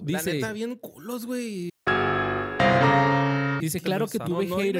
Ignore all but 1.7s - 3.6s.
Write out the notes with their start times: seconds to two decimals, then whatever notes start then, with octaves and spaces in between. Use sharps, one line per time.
1.87 G1 F#4 G#4 E6 F6 G#6
2.59 G1 C2 C5 F5 A#6
2.81 C#3 A4 A#5 D6 A#6